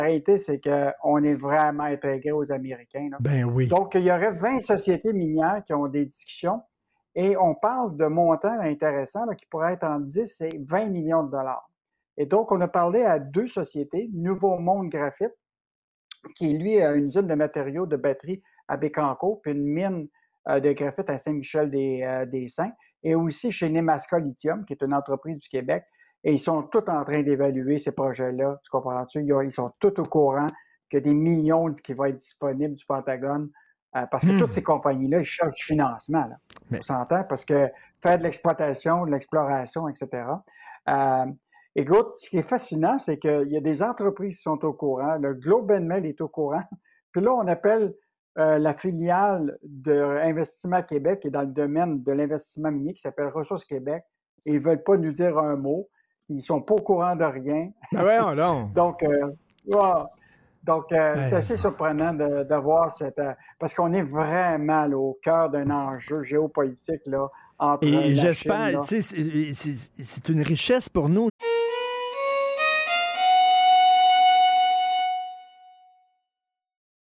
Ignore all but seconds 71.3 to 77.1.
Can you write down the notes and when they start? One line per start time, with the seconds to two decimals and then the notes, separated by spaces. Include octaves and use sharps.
71.41 A#4
71.70 B4
72.15 C#5
72.59 D#5
72.88 F5
73.17 F#5